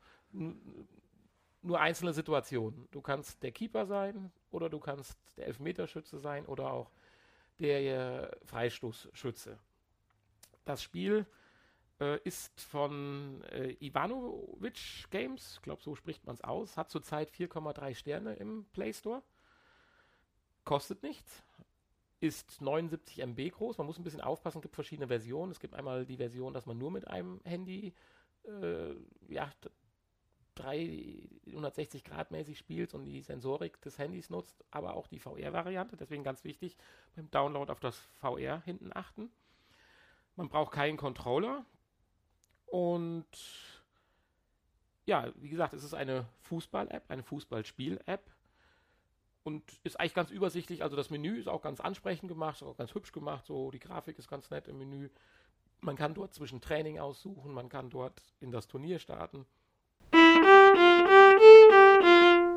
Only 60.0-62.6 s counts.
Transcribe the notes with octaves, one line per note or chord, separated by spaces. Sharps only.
E4
G4
F4
G4
A4
G4
F4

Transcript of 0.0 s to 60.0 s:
nur einzelne Situationen. Du kannst der Keeper sein oder du kannst der Elfmeterschütze sein oder auch der Freistoßschütze. Das Spiel äh, ist von äh, Ivanovic Games, ich glaube, so spricht man es aus, hat zurzeit 4,3 Sterne im Play Store kostet nichts, ist 79 MB groß. Man muss ein bisschen aufpassen, es gibt verschiedene Versionen. Es gibt einmal die Version, dass man nur mit einem Handy äh, ja, 360 Grad mäßig spielt und die Sensorik des Handys nutzt, aber auch die VR-Variante. Deswegen ganz wichtig, beim Download auf das VR hinten achten. Man braucht keinen Controller. Und ja, wie gesagt, es ist eine Fußball-App, eine Fußballspiel-App und ist eigentlich ganz übersichtlich. Also das Menü ist auch ganz ansprechend gemacht, ist auch ganz hübsch gemacht. So die Grafik ist ganz nett im Menü. Man kann dort zwischen Training aussuchen, man kann dort in das Turnier starten